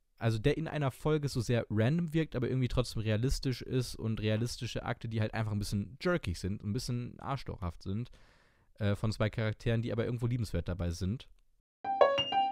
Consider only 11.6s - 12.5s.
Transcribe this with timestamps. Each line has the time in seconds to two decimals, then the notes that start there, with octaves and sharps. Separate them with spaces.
11.84 G5
12.01 C#5
12.18 F7
12.32 G5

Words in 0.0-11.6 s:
Also, der in einer Folge so sehr random wirkt, aber irgendwie trotzdem realistisch ist und realistische Akte, die halt einfach ein bisschen jerkig sind, ein bisschen arschlochhaft sind. Äh, von zwei Charakteren, die aber irgendwo liebenswert dabei sind.